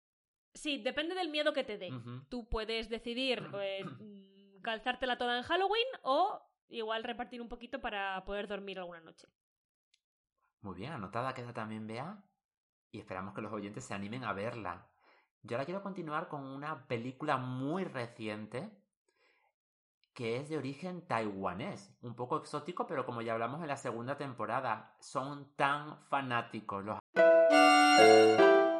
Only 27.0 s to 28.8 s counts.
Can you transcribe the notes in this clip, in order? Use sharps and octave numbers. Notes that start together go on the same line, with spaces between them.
E4 B4 E5
D4 F#5 F6
A2 C#5 F5
E4 G4 B5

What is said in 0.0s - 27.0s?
Sí, depende del miedo que te dé. Tú puedes decidir eh, mm, calzártela toda en Halloween o igual repartir un poquito para poder dormir alguna noche. Muy bien, anotada queda también Bea. Y esperamos que los oyentes se animen a verla. Yo ahora quiero continuar con una película muy reciente que es de origen taiwanés. Un poco exótico, pero como ya hablamos en la segunda temporada, son tan fanáticos los